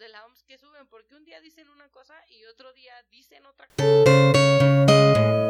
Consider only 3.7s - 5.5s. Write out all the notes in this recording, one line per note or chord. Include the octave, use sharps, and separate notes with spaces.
C#3 A4
C#3 C5
C#3 C#5
C#3
G#3 D#5
A2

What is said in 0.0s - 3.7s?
de la OMS que suben porque un día dicen una cosa y otro día dicen otra